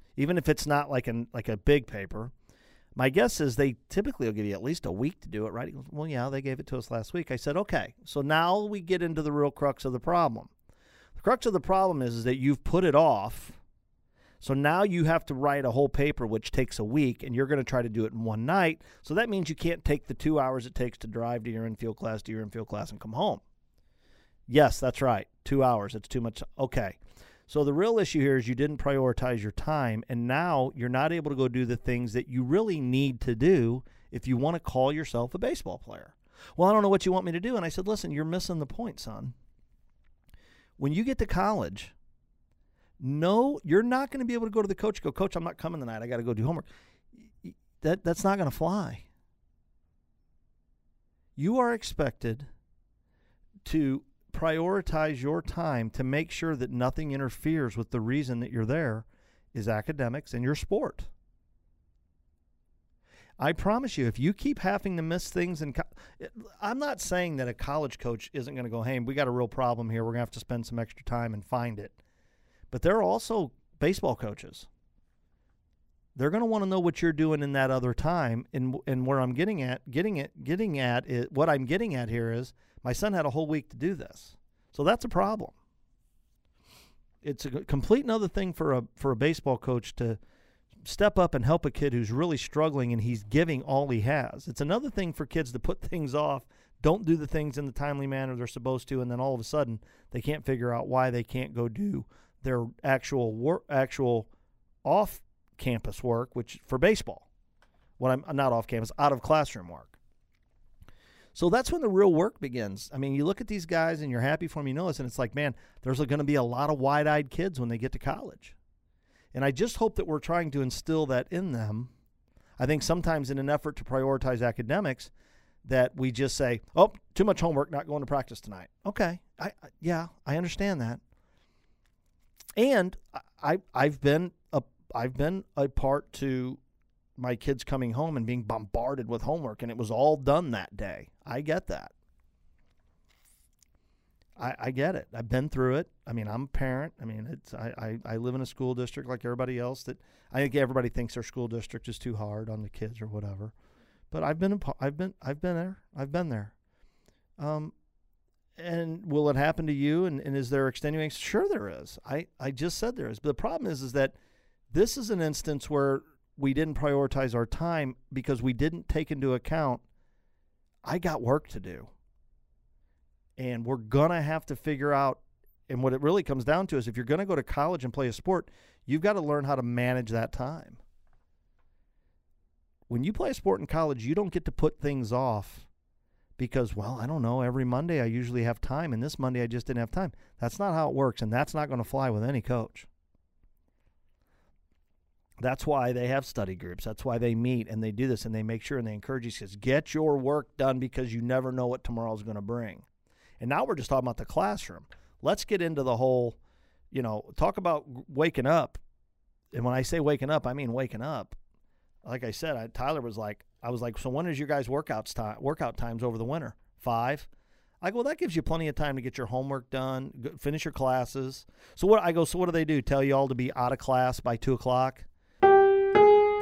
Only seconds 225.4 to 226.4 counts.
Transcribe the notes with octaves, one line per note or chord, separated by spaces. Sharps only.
G4
G#4